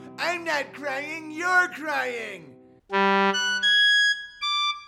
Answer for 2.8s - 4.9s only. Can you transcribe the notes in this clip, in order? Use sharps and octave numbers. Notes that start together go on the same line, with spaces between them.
G3
F#6
G#6
D6